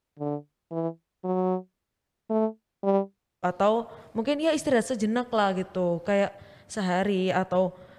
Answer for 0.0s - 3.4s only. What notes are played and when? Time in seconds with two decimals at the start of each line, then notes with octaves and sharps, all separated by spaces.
0.19 D3
0.72 E3
1.24 F#3
2.30 A3
2.83 G3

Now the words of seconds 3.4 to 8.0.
Atau mungkin ya istirahat sejenak lah gitu. Kayak sehari atau